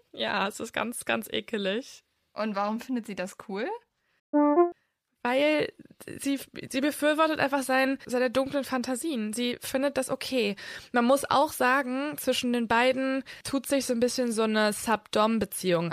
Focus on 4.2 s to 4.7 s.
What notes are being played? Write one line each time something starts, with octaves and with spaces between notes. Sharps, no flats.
D4
F4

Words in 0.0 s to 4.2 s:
Ja, es ist ganz, ganz ekelig. Und warum findet sie das cool?